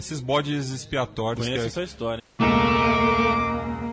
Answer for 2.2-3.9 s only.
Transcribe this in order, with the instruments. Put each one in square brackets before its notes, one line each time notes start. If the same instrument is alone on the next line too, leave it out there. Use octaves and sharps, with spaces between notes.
[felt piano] E1 C#2 [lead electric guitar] A3 [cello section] A#3 [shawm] D6